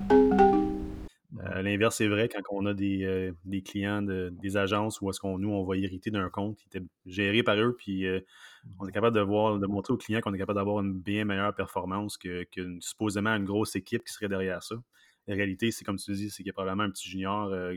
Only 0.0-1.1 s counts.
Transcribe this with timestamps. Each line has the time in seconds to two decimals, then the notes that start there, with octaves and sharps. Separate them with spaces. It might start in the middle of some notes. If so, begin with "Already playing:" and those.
Already playing: G3
0.10 C4 G#4 G#5
0.32 G3
0.39 G4 G5
0.53 D#4